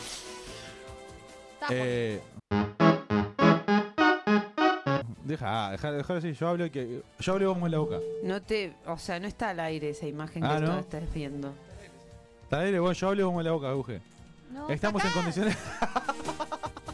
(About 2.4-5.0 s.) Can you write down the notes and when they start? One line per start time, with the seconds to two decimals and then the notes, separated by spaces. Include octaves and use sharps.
2.51 G#2
2.80 E3 G#3 C#4
3.10 G#2
3.39 E3 G#3 C#4
3.68 G#3
3.98 D#4 F#4
4.27 G#3
4.58 D#4 F#4
4.86 C#3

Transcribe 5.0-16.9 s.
deja, deja, deja así, yo hablo y que yo hablo y vos mueves la boca. No te, o sea, no está al aire esa imagen Ah, que ¿no? tú estás viendo. Está bien, vos yo hablo y vos mueves la boca, Euge. No, Estamos en condiciones.